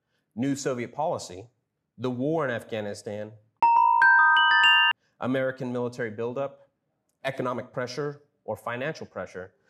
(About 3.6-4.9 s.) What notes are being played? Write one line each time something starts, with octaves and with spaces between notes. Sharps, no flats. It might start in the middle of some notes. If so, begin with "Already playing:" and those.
A#5
B5
G6
D#6
F#7
A6
F7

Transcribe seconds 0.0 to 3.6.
new Soviet policy, the war in Afghanistan,